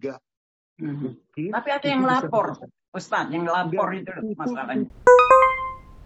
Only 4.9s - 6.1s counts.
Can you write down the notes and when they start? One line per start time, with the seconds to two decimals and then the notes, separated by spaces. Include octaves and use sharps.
5.07 B4
5.19 D#6
5.31 C5
5.42 C6